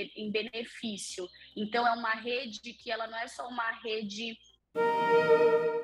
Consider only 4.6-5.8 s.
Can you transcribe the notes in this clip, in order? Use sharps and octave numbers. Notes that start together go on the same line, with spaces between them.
A#4 D#5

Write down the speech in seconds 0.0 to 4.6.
em benefício. Então, é uma rede que ela não é só uma rede